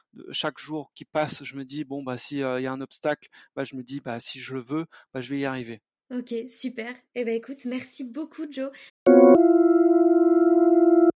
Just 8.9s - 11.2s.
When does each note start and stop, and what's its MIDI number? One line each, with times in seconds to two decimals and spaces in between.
9.06 9.35 59
9.06 9.35 60
9.06 9.35 65
9.06 9.35 66
9.06 9.35 73
9.35 11.10 64
9.35 11.10 65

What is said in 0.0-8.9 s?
chaque jour qui passe, je me dis bon bah si il y a un obstacle, bah je me dis bah si je le veux, bah je vais y arriver. OK, super. Eh ben écoute, merci beaucoup Joe,